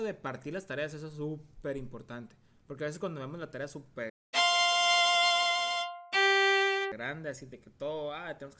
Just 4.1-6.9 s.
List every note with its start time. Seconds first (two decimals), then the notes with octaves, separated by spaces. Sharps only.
4.34 F5 C6
6.12 G4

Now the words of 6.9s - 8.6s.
grande, así de que todo, ah, tenemos que